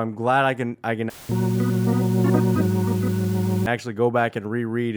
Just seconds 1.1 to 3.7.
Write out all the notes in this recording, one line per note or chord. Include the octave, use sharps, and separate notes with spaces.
A#2 F#3
B3
A#3
B3
C#4 F4
B3 D#4
G#2 F#3 B3 D#4
A#3
B3